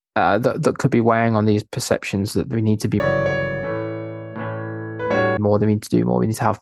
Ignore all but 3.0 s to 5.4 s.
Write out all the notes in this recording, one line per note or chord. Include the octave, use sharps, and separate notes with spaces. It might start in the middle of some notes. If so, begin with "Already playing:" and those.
Already playing: G1 F#2 C#3 E3 C#5 D5
C#5
A2 E3 A3 C#4
A2 E3 A3 C#4
B4
A2 G3 D4 F#4 C#5